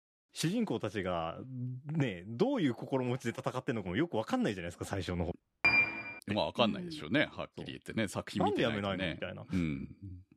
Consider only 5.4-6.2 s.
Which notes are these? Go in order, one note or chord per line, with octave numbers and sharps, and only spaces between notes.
D7